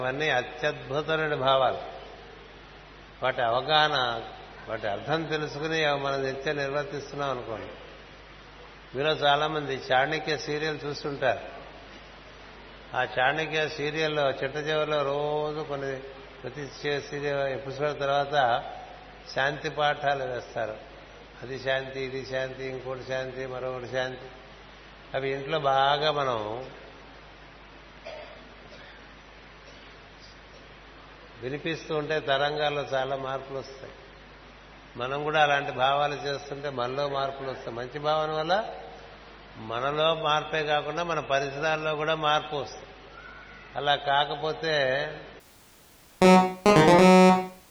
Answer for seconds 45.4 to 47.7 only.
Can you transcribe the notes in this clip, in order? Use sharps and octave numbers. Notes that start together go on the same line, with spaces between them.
F#3
G#3
D#3
F3
F#3